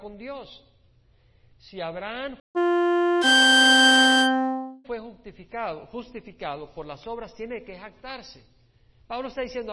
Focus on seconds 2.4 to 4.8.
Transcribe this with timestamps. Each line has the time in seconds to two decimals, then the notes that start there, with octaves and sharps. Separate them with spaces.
2.56 F4
3.24 C4 G6